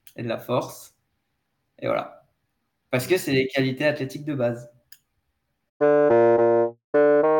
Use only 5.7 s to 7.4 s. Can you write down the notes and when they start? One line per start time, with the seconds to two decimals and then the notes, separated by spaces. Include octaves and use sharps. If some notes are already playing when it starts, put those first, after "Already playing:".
5.81 D3
6.10 A#2
6.38 A#2
6.94 D3
7.23 D#3